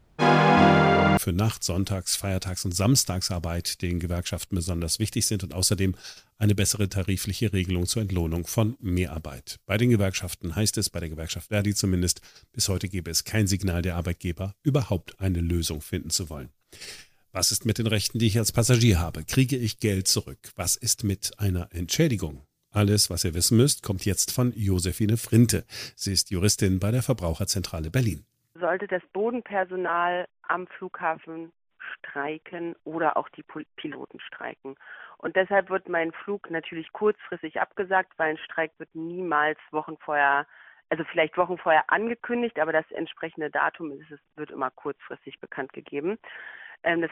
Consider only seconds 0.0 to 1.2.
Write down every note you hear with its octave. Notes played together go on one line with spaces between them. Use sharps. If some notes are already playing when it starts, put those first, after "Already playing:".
D#3 G3 B3 F4 G#5
F2 D#3 G3 F5